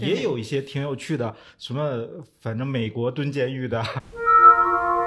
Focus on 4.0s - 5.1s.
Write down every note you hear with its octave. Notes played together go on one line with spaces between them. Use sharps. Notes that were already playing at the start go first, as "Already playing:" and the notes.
A#4
E6
F4 E6
C6
F4 C#6
C#6
A#4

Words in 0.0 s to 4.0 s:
对也有一些挺有趣的，什么反正美国蹲监狱的，